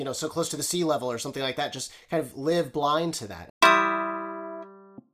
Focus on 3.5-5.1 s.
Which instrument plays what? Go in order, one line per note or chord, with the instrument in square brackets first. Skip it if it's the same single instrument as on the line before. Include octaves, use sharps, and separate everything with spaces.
[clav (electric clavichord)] G3 E5 [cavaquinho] E4 D#6 [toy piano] C6